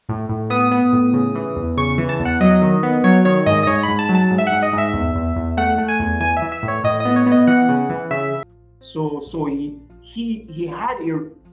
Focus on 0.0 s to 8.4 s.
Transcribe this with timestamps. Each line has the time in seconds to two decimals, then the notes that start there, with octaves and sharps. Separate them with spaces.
0.09 A2
0.29 A2
0.50 B3 D#6
0.71 B3
0.93 A2
1.13 C#3
1.35 E3
1.56 E2
1.77 C#3 C#6
1.98 E3
2.09 A5
2.19 E2
2.25 F#5
2.40 F#3 D#5
2.62 D#3
2.83 B3
3.04 F#3 C#5
3.25 D#3 C#5
3.46 G#2 D#5
3.63 D#5
3.67 G#2 C#5
3.83 B5
3.88 G#2
3.99 A5
4.09 F#3
4.15 A5
4.31 G#2
4.38 E5
4.47 G#2 F#5
4.62 D#5
4.73 G#2
4.78 E5
4.94 E2
5.15 E2
5.36 E2
5.57 A3 F#5
5.78 A3
5.88 G#5
5.99 E2
6.20 E3 G#5
6.37 E5
6.42 E3
6.52 E5
6.63 A2
6.68 C#5
6.84 A2 D#5
7.00 B3 D#5
7.16 C#5
7.26 B3
7.32 D#5
7.47 E3 F#5
7.69 C#3
7.90 E3
8.11 C#3 E5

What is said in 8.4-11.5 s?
So so he he he had a